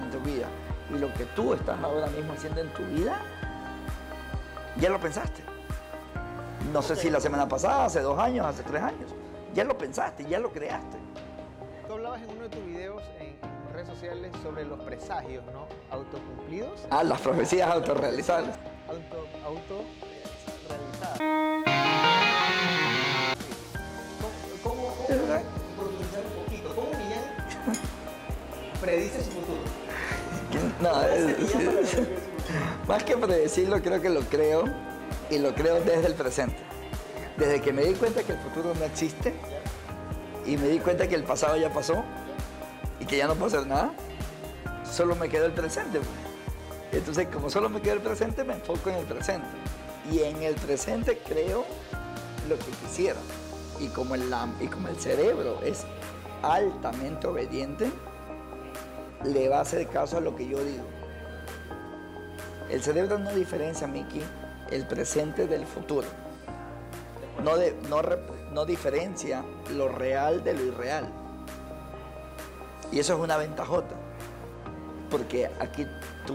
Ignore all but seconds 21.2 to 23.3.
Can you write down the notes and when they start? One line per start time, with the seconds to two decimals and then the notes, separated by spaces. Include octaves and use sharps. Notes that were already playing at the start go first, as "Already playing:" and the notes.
Already playing: D#4
21.67 C#3 F4
21.85 D#3 G#4
22.04 F3 A#4
22.13 F#3
22.21 A#3 G#4
22.31 F#3
22.40 F3 F#4
22.49 F#3
22.58 F3
22.68 F3
22.76 D#3
22.86 A#2
22.94 C3
23.03 C#3
23.12 C3